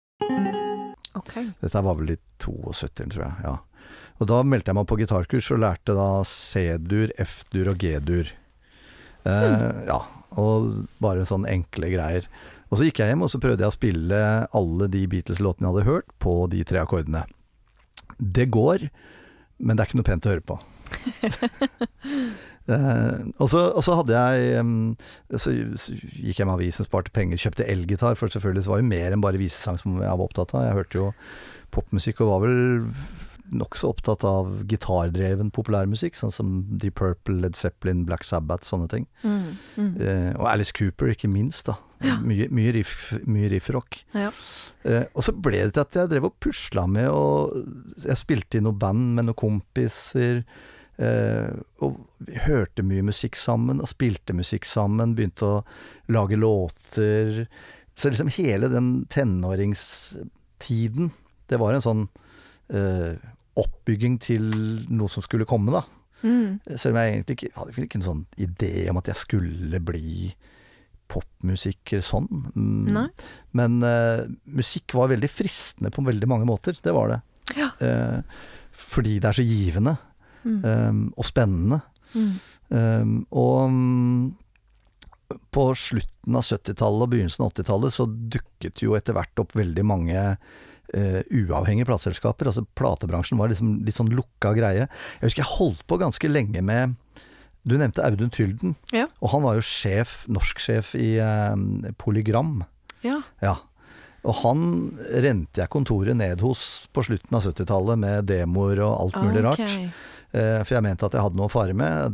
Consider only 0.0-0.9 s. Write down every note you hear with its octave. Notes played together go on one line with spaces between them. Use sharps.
G#4
C4
G3
G4
G#4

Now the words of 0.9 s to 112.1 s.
Ok. Dette var vel i 72, tror jeg. ja. Og da meldte jeg meg på gitarkurs og lærte da C-dur, F-dur og G-dur. Eh, Ja, og bare sånne enkle greier. Og så gikk jeg hjem og så prøvde jeg å spille alle de Beatles-låtene jeg hadde hørt, på de tre akkordene. Det går, men det er ikke noe pent å høre på. Eh, og, så, og så hadde jeg um, Så gikk jeg med avisen, sparte penger, kjøpte elgitar, for selvfølgelig så var jo mer enn bare visesang som jeg var opptatt av. Jeg hørte jo popmusikk og var vel nokså opptatt av gitardreven populærmusikk, sånn som Deep Purple, Led Zeppelin, Black Sabbath, sånne ting. Mm, mm. Uh, og Alice Cooper, ikke minst, da. Ja. Mye, mye, riff, mye riffrock. Ja. Eh, og så ble det til at jeg drev og pusla med og Jeg spilte i noe band med noen kompiser. Eh, og vi hørte mye musikk sammen, og spilte musikk sammen. Begynte å lage låter. Så liksom hele den tenåringstiden, det var en sånn eh, oppbygging til noe som skulle komme, da. Mm. Selv om jeg egentlig ikke hadde ikke en sånn idé om at jeg skulle bli popmusiker sånn. Mm. Nei. Men eh, musikk var veldig fristende på veldig mange måter. Det var det. Ja. Eh, fordi det er så givende Mm. um, og spennende. Mm. Um, og mm, på slutten av 70-tallet og begynnelsen av 80-tallet så dukket jo etter hvert opp veldig mange Uh, uavhengige plateselskaper. Altså platebransjen var liksom litt sånn lukka greie. Jeg husker jeg holdt på ganske lenge med Du nevnte Audun Tylden, Ja. og han var jo sjef, norsksjef i uh, Polygram. Ja. Ja. Og han rente jeg kontoret ned hos på slutten av 70-tallet med demoer og alt mulig okay. rart. Eh, for jeg mente at jeg hadde noe å fare med.